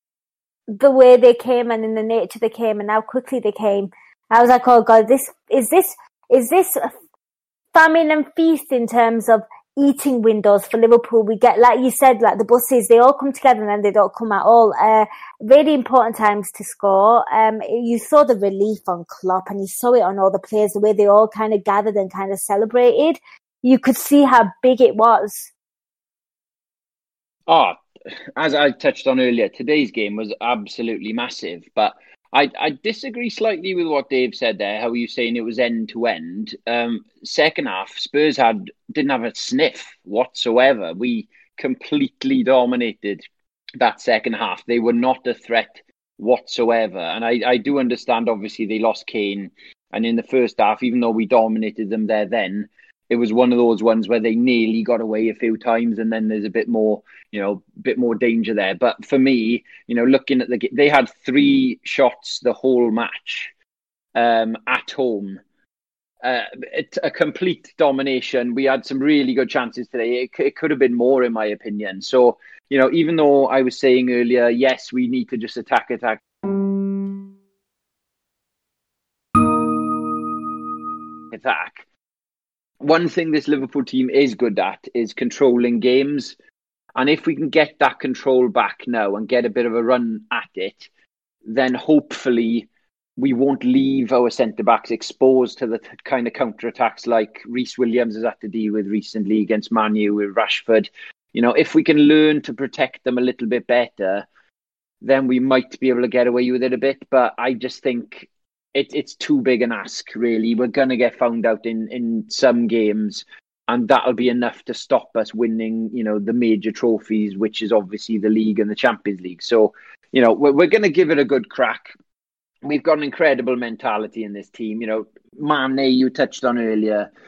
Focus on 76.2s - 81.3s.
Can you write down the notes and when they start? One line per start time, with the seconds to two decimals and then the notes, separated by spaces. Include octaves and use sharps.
76.43 G3
79.35 A#3 D#4 D#6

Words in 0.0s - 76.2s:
the way they came and in the nature they came and how quickly they came. I was like, oh god, this is this is this famine and feast in terms of eating windows for Liverpool. We get, like you said, like the buses, they all come together and then they don't come at all. Uh, really important times to score. Um, you saw the relief on Klopp and you saw it on all the players, the way they all kind of gathered and kind of celebrated. You could see how big it was. Oh, as I touched on earlier, today's game was absolutely massive, but I, I disagree slightly with what Dave said there. How are you saying it was end to end? Um, second half, Spurs had didn't have a sniff whatsoever. We completely dominated that second half. They were not a threat whatsoever. And I, I do understand. Obviously, they lost Kane, and in the first half, even though we dominated them there, then it was one of those ones where they nearly got away a few times, and then there's a bit more, you know, bit more danger there. But for me, you know, looking at the they had three shots the whole match um, at home. Uh, it, a complete domination. We had some really good chances today. It, it could have been more, in my opinion. So, you know, even though I was saying earlier, yes, we need to just attack, attack,